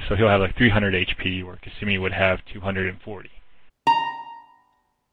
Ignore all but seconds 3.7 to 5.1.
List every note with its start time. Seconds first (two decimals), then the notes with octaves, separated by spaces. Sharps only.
3.87 A#5